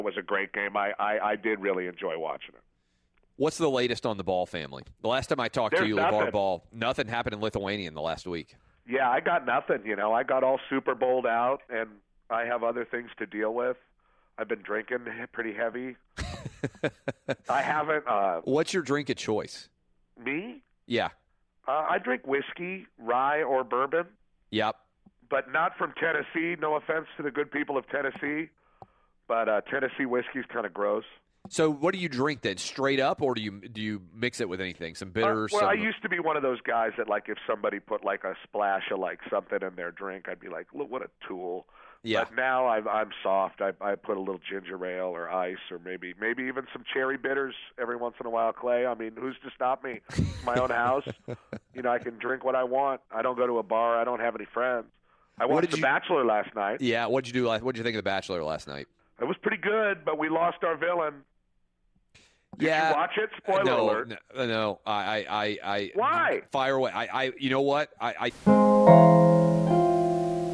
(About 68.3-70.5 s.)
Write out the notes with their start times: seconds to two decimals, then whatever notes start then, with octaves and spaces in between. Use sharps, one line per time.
68.46 G#3 C4
68.87 E3 C5 C#5 F5 A#5
69.67 F4 G5